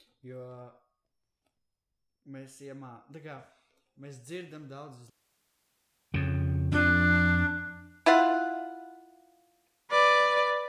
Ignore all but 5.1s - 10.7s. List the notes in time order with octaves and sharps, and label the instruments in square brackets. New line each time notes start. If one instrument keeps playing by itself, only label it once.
[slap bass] F2 C#3
[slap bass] F2 F3 [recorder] D4
[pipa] E4 F4 F5 F#5
[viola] B4 D5